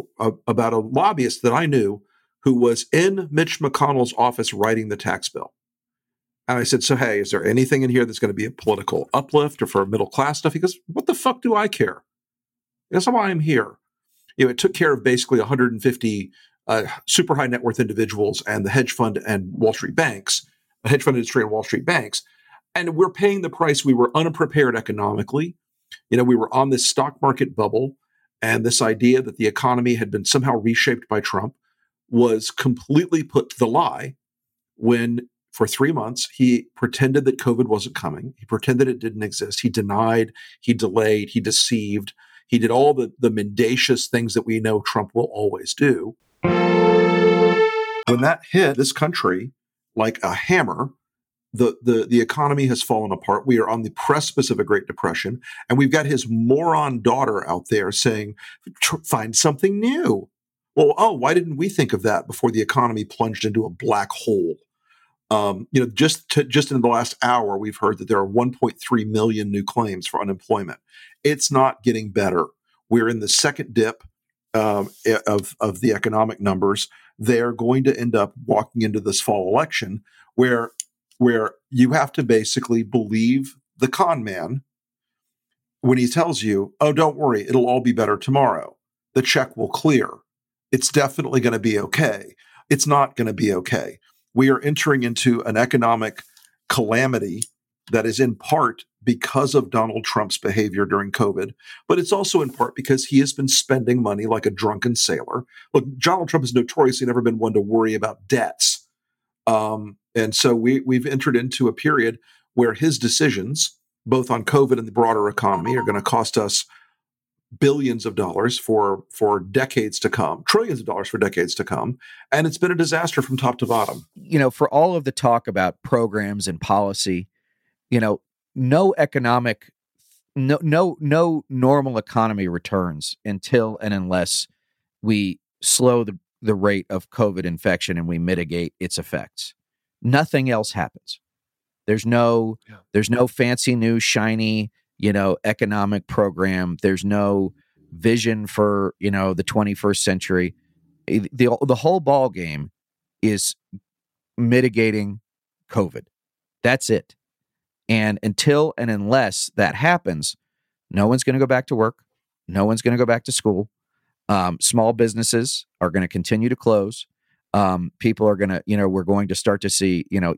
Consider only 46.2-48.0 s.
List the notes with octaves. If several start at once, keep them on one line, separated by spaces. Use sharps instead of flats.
F3 G3 A#3 A4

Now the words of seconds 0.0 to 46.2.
uh, about a lobbyist that I knew who was in Mitch McConnell's office writing the tax bill. And I said, So, hey, is there anything in here that's going to be a political uplift or for middle class stuff? He goes, What the fuck do I care? That's why I'm here. You know, it took care of basically 150 uh, super high net worth individuals and the hedge fund and Wall Street banks, the hedge fund industry and Wall Street banks. And we're paying the price. We were unprepared economically. You know, we were on this stock market bubble, and this idea that the economy had been somehow reshaped by Trump was completely put to the lie when for three months he pretended that COVID wasn't coming. He pretended it didn't exist. He denied, he delayed, he deceived. He did all the, the mendacious things that we know Trump will always do.